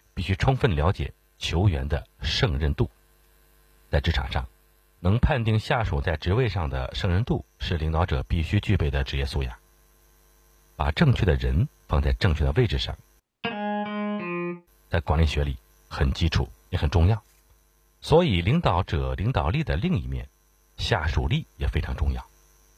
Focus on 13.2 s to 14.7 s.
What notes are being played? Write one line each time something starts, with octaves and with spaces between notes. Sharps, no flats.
A#3
G#3
G#3
F3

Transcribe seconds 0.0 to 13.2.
必须充分了解球员的胜任度。在职场上。能判定下属在职位上的胜任度，是领导者必须具备的职业素养。把正确的人放在正确的位置上，